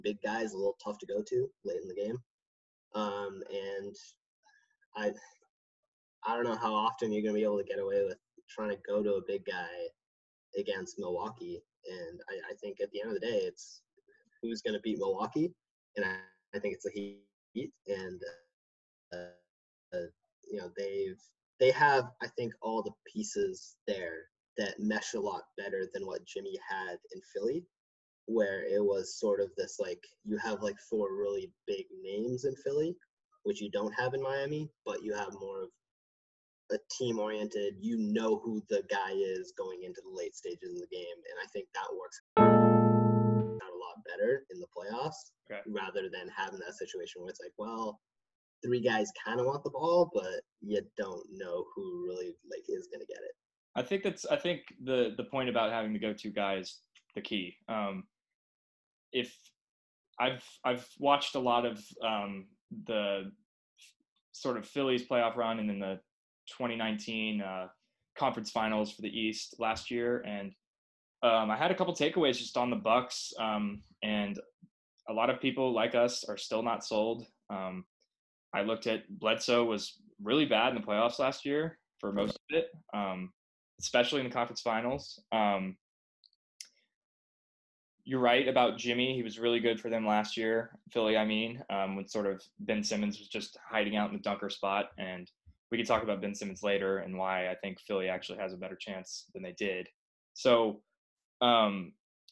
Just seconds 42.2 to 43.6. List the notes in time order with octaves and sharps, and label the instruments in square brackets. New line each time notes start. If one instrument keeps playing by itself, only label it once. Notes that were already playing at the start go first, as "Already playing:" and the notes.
[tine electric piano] A#2 G#3 A4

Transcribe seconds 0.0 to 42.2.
big guy is a little tough to go to late in the game. Um, and I, I don't know how often you're gonna be able to get away with trying to go to a big guy against Milwaukee. And I, I think at the end of the day, it's who's gonna beat Milwaukee, and I, I think it's the Heat. And uh, uh, you know they've they have I think all the pieces there that mesh a lot better than what Jimmy had in Philly where it was sort of this like you have like four really big names in Philly, which you don't have in Miami, but you have more of a team oriented, you know who the guy is going into the late stages of the game. And I think that works